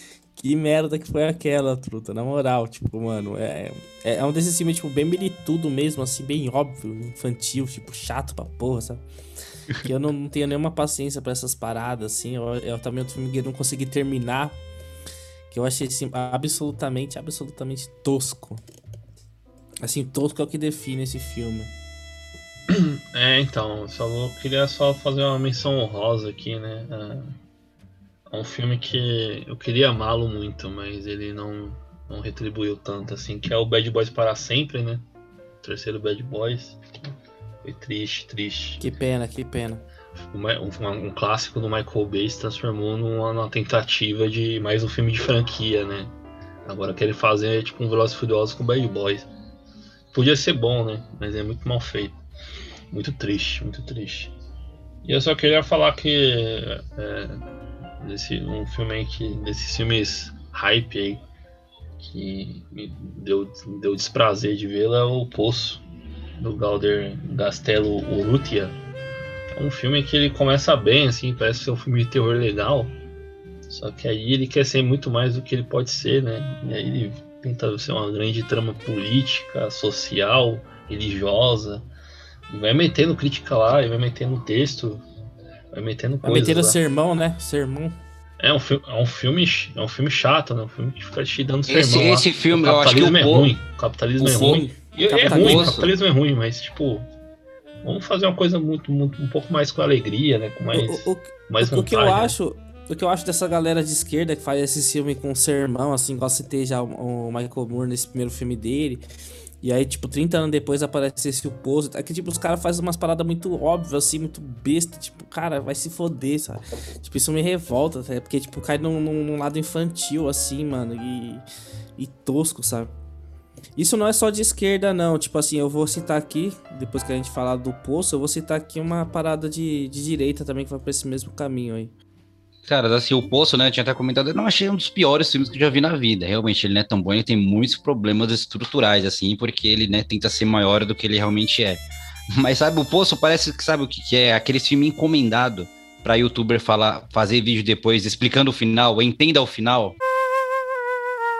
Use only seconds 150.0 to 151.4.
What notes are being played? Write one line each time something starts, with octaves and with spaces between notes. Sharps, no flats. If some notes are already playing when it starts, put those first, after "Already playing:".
Already playing: C5
B4
A#4